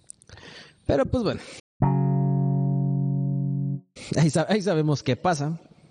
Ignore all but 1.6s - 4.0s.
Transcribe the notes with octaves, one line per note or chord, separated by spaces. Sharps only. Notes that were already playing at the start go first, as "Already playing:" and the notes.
C#3 F#3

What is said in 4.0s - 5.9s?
ahí, sab- ahí sabemos qué pasa.